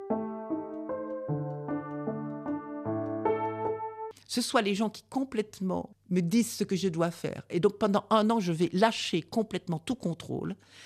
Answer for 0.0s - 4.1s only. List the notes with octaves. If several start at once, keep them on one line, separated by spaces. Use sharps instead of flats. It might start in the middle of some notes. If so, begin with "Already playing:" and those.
Already playing: G4
A3
D#4
C5
D3
D4
A3
D4
A2
A4
A4